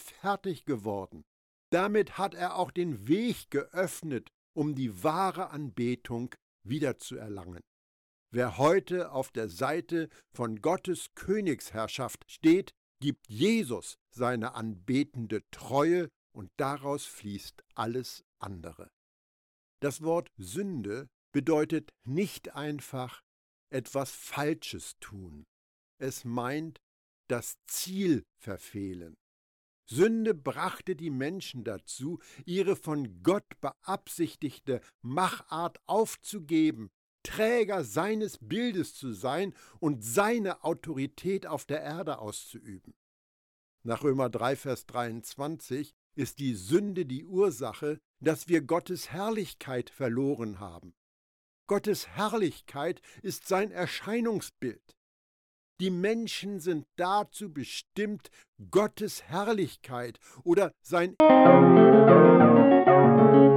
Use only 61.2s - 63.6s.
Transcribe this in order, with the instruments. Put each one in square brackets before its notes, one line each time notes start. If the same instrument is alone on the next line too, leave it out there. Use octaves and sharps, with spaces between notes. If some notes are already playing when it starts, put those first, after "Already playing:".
Already playing: [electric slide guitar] D#4
C4
[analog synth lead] C#3 [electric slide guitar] F3
[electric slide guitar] C4
[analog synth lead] C3
[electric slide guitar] A3
[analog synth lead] C#3 [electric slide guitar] A3
[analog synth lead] C#3 [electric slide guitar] F3
[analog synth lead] D#3
[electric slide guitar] C4
[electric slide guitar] A#2 [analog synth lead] D#3
[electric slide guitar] C#4
F#4
[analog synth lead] C#3 [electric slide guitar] F#4
[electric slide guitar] A#2
A3
C#4